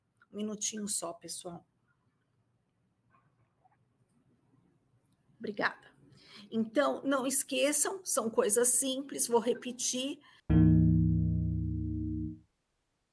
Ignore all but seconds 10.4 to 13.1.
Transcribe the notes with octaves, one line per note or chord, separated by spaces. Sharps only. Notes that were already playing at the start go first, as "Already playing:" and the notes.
D2 G#2 E3 A#3 D#4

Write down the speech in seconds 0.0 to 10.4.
Um minutinho só, pessoal. Obrigada. Então, não esqueçam, são coisas simples, vou repetir.